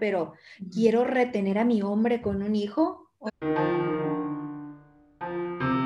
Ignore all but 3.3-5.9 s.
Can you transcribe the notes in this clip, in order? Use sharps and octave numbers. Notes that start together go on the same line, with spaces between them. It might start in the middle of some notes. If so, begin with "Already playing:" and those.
D#3
F3
D#3
D#3
D3
F3
C3